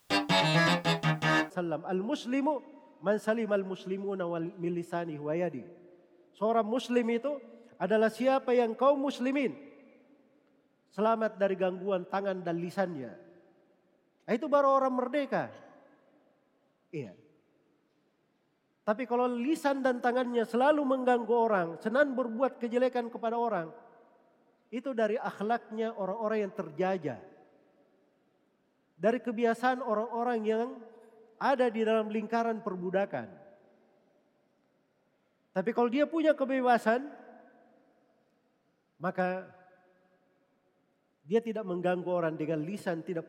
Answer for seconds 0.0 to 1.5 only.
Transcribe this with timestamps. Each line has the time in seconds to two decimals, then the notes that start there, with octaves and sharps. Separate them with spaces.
0.10 G2 G3
0.29 F#2 F#3
0.42 D#3
0.54 E3
0.66 F2 F3
0.85 E2 E3
1.03 D#2 D#3
1.22 D#2 D#3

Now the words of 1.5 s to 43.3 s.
wasallam, al-muslimu man salim al-muslimuna wal milisani wa yadi. Seorang muslim itu adalah siapa yang kaum muslimin selamat dari gangguan tangan dan lisannya. Nah, itu baru orang merdeka. Iya. Tapi kalau lisan dan tangannya selalu mengganggu orang, senang berbuat kejelekan kepada orang, itu dari akhlaknya orang-orang yang terjajah. Dari kebiasaan orang-orang yang ada di dalam lingkaran perbudakan. Tapi kalau dia punya kebebasan, maka dia tidak mengganggu orang dengan lisan, tidak